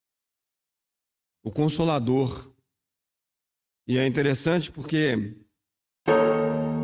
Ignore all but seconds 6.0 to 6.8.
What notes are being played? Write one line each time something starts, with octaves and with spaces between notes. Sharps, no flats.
D#2 D#4 A4 A#4 C#5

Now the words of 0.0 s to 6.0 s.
O Consolador. E é interessante porque